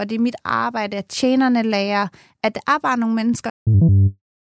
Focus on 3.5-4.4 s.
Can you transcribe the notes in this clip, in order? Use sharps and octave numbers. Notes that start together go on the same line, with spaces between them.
A2
G2
E3
G2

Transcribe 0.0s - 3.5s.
Det er mit arbejde, at tjenerne lærer, at der er bare nogle mennesker.